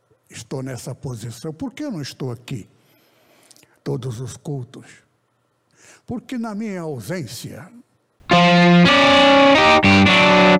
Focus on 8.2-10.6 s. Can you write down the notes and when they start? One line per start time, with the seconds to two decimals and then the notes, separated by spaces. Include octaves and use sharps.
8.31 F3 F4
8.85 C#4 D5
9.55 D#4 G4
9.84 G2 G4
10.06 F#3 D4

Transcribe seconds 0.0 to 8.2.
Estou nessa posição. Por que eu não estou aqui? Todos os cultos. Porque na minha ausência,